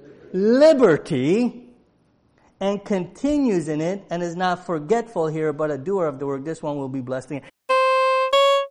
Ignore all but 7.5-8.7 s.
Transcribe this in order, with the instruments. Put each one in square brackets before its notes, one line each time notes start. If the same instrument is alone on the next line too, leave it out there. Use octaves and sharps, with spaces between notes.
[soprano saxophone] C5
C#5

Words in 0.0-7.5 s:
liberty and continues in it and is not forgetful here, but a doer of the work, this one will be blessed.